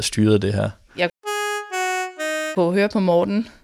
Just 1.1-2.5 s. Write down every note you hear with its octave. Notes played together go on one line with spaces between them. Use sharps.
G#4
F#4
D#4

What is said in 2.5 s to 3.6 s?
kunne høre på Morten,